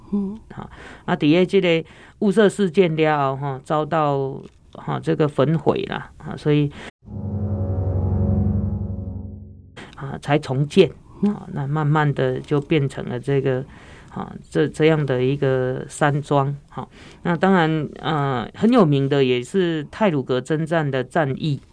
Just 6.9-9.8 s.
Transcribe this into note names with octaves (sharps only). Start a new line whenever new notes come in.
G#1 C#2 F#2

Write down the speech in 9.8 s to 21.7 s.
啊才重建啊，那慢慢的就变成了这个啊这这样的一个山庄。好，那当然啊很有名的也是泰鲁格征战的战役。